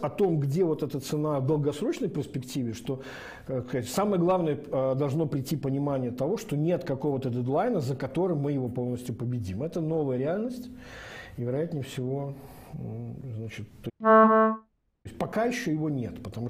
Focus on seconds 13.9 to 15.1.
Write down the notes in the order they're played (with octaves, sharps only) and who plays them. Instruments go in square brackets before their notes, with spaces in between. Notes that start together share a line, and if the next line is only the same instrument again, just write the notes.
[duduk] A3
A3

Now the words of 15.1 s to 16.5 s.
есть пока еще его нет, потому